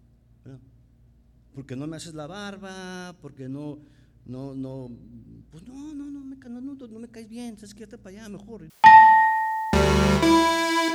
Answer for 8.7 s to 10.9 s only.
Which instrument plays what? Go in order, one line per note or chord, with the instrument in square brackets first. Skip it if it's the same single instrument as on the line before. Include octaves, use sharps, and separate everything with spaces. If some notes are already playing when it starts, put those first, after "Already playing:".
[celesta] A5 A#6
[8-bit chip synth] D2 G3
E4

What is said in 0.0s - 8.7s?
¿verdad? Porque no me haces la barba, porque no, no, no, pues no, no, no me, no, no, me caes bien, sabes que para allá mejor,